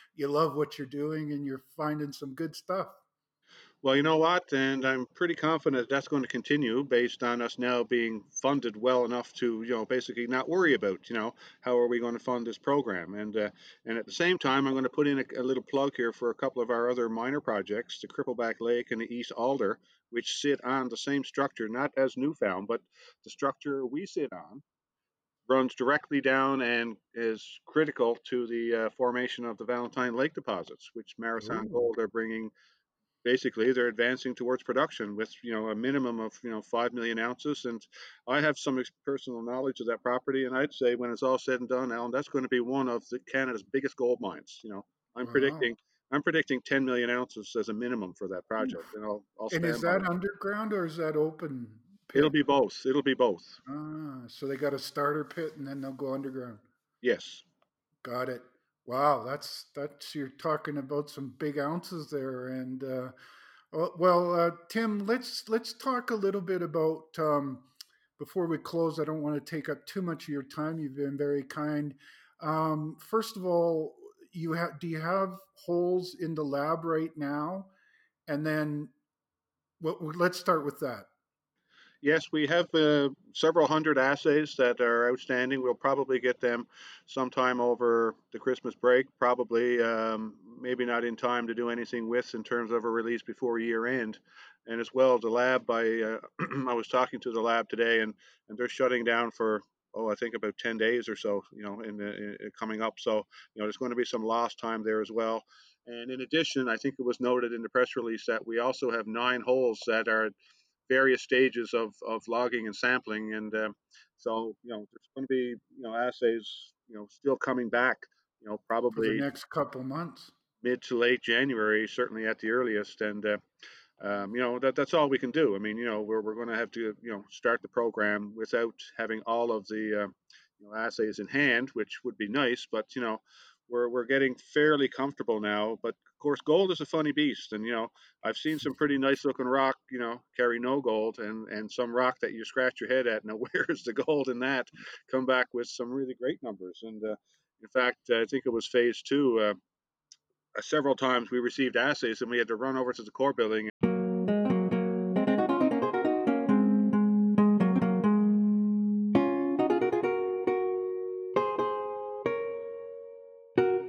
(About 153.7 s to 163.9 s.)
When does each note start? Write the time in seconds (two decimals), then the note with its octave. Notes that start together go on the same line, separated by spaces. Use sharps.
153.83 F#3 A#3
154.28 G#3
154.45 C4
154.50 F#3 A#3
154.71 F#3 A#3
155.16 G#3 C4
155.27 G#3 C4
155.38 D#4 F#4
155.49 C#4 F4
155.60 C4 D#4
155.71 A#3 C#4
155.82 G#4 C5
155.93 F#4 A#4
156.05 D#4 F#4
156.27 A#3 C#4
156.49 G#3 C4
156.93 G#3
157.38 G#3
157.60 F#3 A#3
157.76 C4
157.82 F#3 A#3
158.04 G#3
159.15 C#4 F4
159.59 D#4 F#4
159.70 F4 G#4
159.81 F#4 A#4
159.92 F4 G#4
160.03 F#4 A#4
160.47 F#4 A#4
161.36 G#4 C5
161.59 G#4 C5
162.26 A#4 C#5
163.58 F#4 A#4